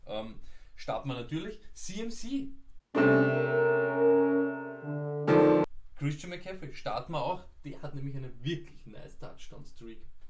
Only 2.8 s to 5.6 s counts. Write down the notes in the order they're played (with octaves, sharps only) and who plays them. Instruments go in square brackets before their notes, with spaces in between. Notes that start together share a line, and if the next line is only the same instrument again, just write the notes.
[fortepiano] C3 A3 D4 [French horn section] G3 C#4
[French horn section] C#4 A#4
D3
[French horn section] F2 G#2 D5 [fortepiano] D3 D#3 F3